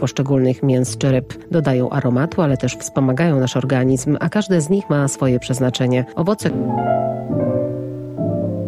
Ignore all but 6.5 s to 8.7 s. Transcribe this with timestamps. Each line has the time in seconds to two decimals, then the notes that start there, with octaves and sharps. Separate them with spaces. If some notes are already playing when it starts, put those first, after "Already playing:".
Already playing: B2 A3 C4
6.69 G#5
6.77 F5
6.86 E5
7.30 B2 B3 D4 D5
7.40 C5
7.49 D5
8.17 G#2 F3 B3 D4 E5
8.29 D5
8.42 C5